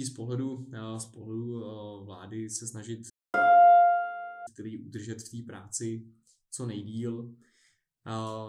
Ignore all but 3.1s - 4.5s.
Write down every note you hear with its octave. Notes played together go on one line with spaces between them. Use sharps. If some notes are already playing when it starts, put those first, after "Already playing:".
F5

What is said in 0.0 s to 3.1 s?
z pohledu, z pohledu vlády se snažit